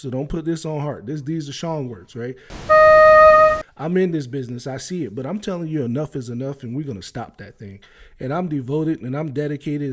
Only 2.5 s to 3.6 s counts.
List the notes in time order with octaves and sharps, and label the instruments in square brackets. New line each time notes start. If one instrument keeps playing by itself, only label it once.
[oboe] D#5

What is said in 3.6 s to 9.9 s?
I'm in this business. I see it, but I'm telling you, enough is enough, and we're gonna stop that thing. And I'm devoted and I'm dedicated.